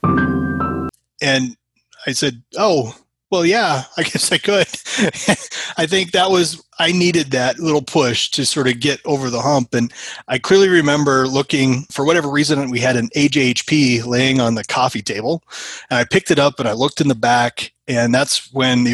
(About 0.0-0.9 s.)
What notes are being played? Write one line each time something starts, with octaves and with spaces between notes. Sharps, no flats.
E2 D3 G3 C4 D6
G6
E6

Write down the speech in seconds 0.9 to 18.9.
And I said, "Oh, well, yeah, I guess I could." I think that was I needed that little push to sort of get over the hump and I clearly remember looking for whatever reason we had an AJHP laying on the coffee table and I picked it up and I looked in the back and that's when the